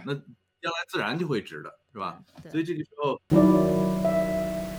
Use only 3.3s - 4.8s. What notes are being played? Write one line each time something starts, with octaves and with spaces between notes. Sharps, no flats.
D#3 F#3 E4 D5
E5